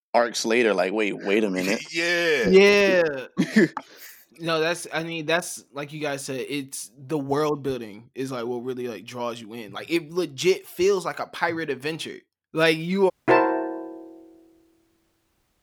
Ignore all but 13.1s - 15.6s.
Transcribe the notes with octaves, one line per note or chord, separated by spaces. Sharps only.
E4 F#4 A#4 C5 A5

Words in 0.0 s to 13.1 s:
arcs later, like, wait, wait a minute. yeah. Yeah. no, that's I mean, that's like you guys said, it's the world building is like what really like draws you in. Like it legit feels like a pirate adventure. Like you